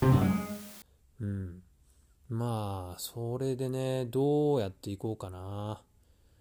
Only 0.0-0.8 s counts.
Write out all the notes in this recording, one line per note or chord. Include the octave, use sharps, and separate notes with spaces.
C3
F#2
G#3